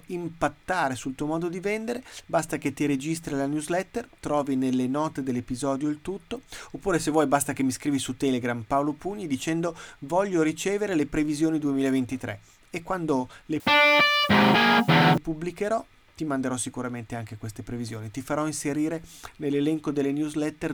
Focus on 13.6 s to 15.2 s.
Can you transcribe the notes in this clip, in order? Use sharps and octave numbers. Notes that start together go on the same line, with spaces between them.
D4
D5
G#2 C3
A#3 G#4
E2 D3